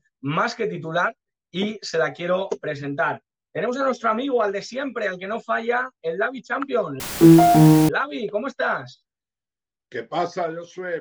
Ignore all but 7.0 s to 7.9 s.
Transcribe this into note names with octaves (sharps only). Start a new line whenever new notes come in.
E3
F5
D#3